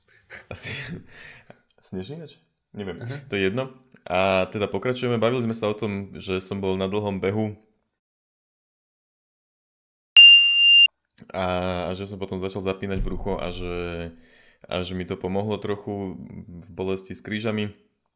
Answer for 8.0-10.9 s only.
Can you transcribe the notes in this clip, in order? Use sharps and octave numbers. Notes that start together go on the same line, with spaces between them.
F7